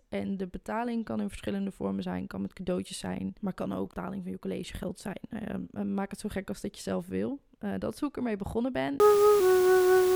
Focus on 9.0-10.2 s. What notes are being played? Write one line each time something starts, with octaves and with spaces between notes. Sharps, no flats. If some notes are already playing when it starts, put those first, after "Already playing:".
Already playing: G#4
F#4